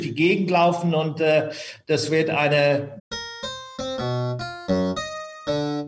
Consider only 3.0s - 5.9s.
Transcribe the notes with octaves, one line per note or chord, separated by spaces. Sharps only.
A#4
C5
C4
B2
F4
F#2
D#5
D3